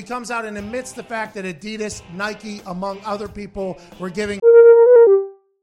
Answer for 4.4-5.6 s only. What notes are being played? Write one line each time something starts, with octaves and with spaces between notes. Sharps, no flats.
A#4
A#4
A#4
A#4
B4
A#4
G4